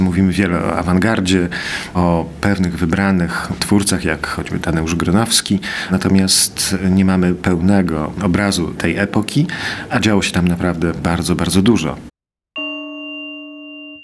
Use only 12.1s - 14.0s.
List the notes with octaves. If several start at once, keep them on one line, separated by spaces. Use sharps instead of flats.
D4 D#5 C#6 F7